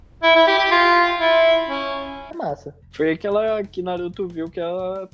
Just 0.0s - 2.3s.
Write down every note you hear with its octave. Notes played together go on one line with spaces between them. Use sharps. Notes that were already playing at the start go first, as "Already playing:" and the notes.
E4
E4
G4
G4
F4
E4
C#4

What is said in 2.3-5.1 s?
é massa. Foi aí que, ela, que Naruto viu que ela